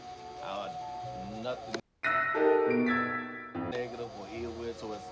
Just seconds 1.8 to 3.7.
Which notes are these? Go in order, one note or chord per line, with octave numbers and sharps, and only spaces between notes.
E6 F#6 A#6 D#7
D#4 G4 A4 A#4
B2 D7
E6 G#6 A6 B6
F2